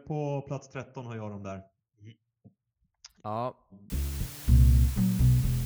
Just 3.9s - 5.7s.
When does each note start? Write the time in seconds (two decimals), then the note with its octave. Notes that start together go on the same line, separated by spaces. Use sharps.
3.92 C#2
4.20 D3
4.48 C2 A#2
4.96 A#2 F#3
5.19 B1
5.44 E1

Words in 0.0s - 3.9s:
på plats 13 har jag dem där. Ja,